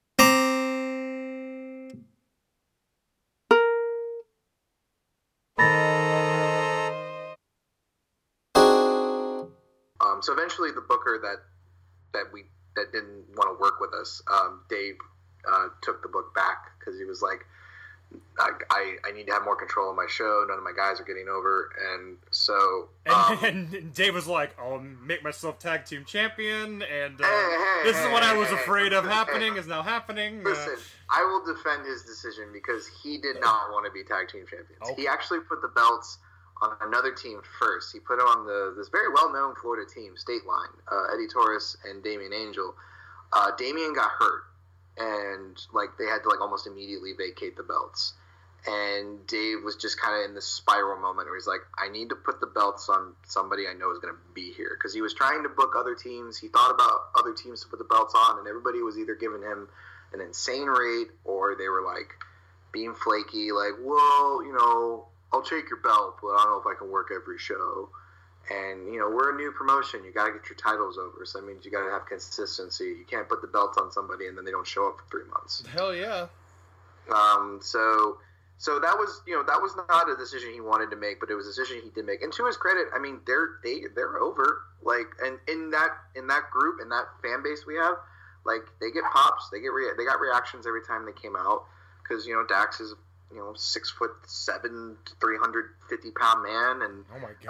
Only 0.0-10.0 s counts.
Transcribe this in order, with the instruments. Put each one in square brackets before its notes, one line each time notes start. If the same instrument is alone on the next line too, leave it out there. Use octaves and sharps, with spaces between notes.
[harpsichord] C4 A#5 D6
[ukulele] A#4
[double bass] D#3 [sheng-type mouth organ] A4 A#5 [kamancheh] C5 D#5 [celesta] B5 A6 A#6
[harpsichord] C4 D4 D#4 F#4 G#4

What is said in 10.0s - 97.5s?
Um, so eventually, the booker that that we that didn't want to work with us, um, Dave, uh, took the book back because he was like, I, I, I need to have more control of my show. None of my guys are getting over, and so um, And, and Dave was like, "I'll make myself tag team champion," and uh, Hey, hey, this is what I was hey, hey, afraid of happening is now happening. Uh, Listen, I will defend his decision because he did not want to be tag team champions. He actually put the belts on another team first. He put them on the this very well known Florida team, State Line, uh, Eddie Torres and Damian Angel. Uh, Damian got hurt, and like they had to like almost immediately vacate the belts. And Dave was just kind of in this spiral moment where he's like, I need to put the belts on somebody I know is going to be here. Because he was trying to book other teams. He thought about other teams to put the belts on, and everybody was either giving him an insane rate or they were like being flaky, like, well, you know, I'll take your belt, but I don't know if I can work every show. And, you know, we're a new promotion. You got to get your titles over. So that means you got to have consistency. You can't put the belts on somebody and then they don't show up for three months. Hell yeah. Um, so, so that was, you know, that was not a decision he wanted to make, but it was a decision he did make. And to his credit, I mean, they're they they're over. Like, and in that in that group in that fan base we have, like they get pops, they get rea- they got reactions every time they came out because you know Dax is you know six foot seven, three hundred fifty pound man, and oh my god.